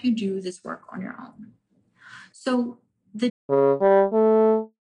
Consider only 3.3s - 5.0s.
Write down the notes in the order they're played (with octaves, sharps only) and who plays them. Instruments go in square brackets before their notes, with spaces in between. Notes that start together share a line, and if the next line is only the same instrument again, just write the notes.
[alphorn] C#3
G3
A3